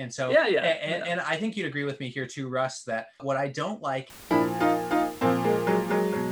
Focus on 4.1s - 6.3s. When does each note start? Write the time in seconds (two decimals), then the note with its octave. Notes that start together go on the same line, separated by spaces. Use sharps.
4.31 A#2 F3 D4 E4
4.60 D#4 F4
4.91 D#4 F4
5.21 A#2 F3 A#3 C4
5.44 G#3 A#3
5.67 F#3 G#3
5.89 F#3 G#3
6.12 B2 F#3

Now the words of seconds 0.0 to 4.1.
And so, yeah, yeah, and, yeah. and I think you'd agree with me here too, Russ, that what I don't like